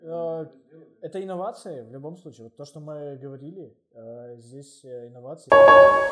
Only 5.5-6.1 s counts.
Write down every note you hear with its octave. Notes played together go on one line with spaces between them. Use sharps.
C#5
C#5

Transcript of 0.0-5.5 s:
Э, Это инновации в любом случае. Вот то, что мы говорили, э, здесь инновации.